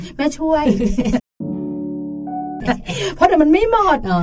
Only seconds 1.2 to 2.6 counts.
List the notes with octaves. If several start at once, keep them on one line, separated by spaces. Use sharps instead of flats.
D2 D3 F#3
F#5